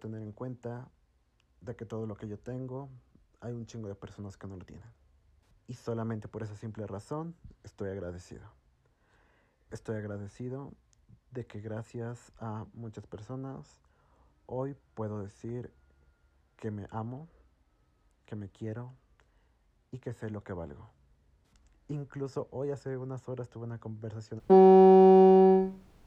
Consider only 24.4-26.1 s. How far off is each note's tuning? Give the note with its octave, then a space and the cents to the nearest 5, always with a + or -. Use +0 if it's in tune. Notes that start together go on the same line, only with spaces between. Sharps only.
F#3 +40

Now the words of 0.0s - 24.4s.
tener en cuenta de que todo lo que yo tengo, hay un chingo de personas que no lo tienen. Y solamente por esa simple razón estoy agradecido. Estoy agradecido de que gracias a muchas personas hoy puedo decir que me amo, que me quiero y que sé lo que valgo. Incluso hoy hace unas horas tuve una conversación